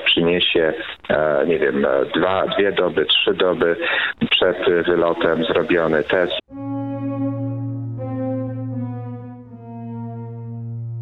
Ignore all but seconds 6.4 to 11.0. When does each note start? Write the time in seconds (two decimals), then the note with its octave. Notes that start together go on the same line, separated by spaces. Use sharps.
6.53 A#2 C#4
7.99 C4
8.72 B3
9.46 A#2 A#3